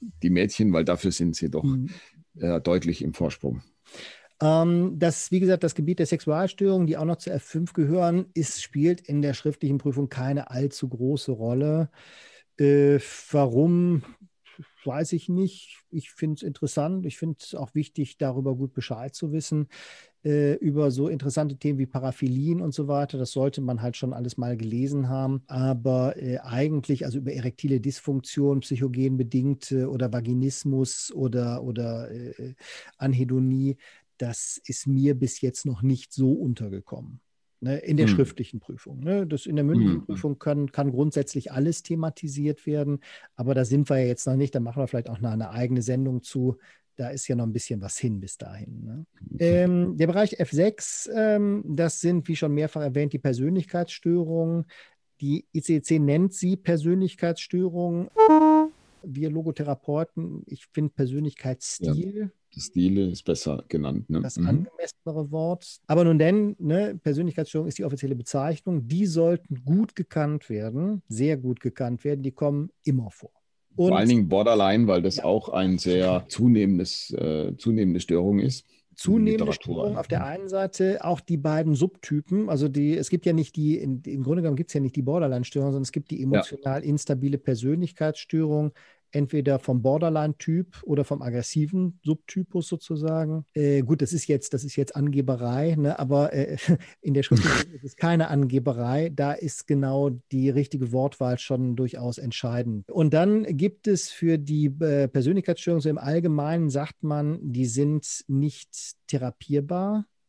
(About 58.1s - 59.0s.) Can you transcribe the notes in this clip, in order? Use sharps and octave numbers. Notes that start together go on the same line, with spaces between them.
A4
D#4
D#4